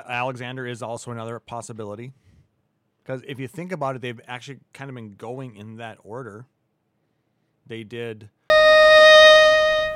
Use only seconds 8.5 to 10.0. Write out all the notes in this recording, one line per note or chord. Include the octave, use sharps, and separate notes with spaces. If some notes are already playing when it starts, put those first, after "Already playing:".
Already playing: D#5